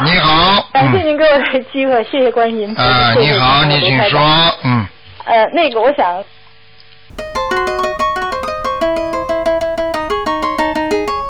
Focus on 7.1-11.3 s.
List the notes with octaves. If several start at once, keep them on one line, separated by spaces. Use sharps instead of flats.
D#5
C5 A5
F#4
C6
D#5
D#5 C#6
D#5 C#6
F#4
C#6
C5
D#5 D#6
C5 C#6
E4
D#5
C5
E4
E4
E4
E4
D#4 D#6
G#4 C#6
D#4 C#6
C#5 C6
D#4 A5
D#4
G#4
C#5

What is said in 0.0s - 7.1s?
你好感谢您给我的机会，谢谢关心。啊，你好，你请说，嗯，呃，那个我想，